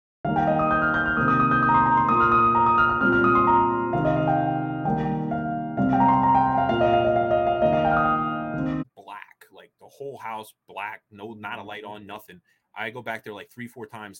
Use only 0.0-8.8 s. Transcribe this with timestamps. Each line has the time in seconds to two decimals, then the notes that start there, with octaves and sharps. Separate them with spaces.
0.25 D#3 G3 A#3 F5
0.36 G5
0.47 D#5
0.59 D#6
0.71 G6
0.82 F6
0.94 G6
1.06 F6
1.17 C3 D#3 A#3 D#6
1.28 D#6
1.40 D#6
1.51 G6
1.63 D#6
1.69 A#5
1.74 C6
1.86 A#5
1.97 C6
2.09 A#2 A#3 D#6
2.20 F6
2.32 D#6
2.55 A#5
2.66 D#6
2.78 F6
2.89 F6
3.01 A#2 G3 C4 F6
3.12 F6
3.24 D#6
3.35 C6
3.47 A#5
3.93 C3 D#3 C4 F5
4.05 D#5
4.16 F5
4.27 G5
4.85 D#3 G3 A#3 G5
5.31 F5
5.77 C3 G3 C4 F5
5.93 G5
6.00 A#5
6.08 C6
6.23 A#5
6.35 G5
6.58 F5
6.69 A#2 A#3 F5
6.81 D#5
6.93 F5
7.04 D#5
7.16 F5
7.31 D#5
7.47 F5
7.61 D#3 A#3 D#5
7.73 F5
7.85 G5
7.91 F6
7.97 D#6
8.54 D#3 C4